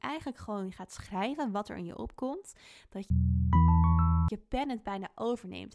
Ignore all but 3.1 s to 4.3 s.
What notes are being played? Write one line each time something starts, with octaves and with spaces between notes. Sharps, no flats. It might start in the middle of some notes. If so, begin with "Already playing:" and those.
Already playing: E2 B2 F#3
E2 E3 B5
A5
C#6
E6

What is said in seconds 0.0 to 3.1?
eigenlijk gewoon gaat schrijven wat er in je opkomt, dat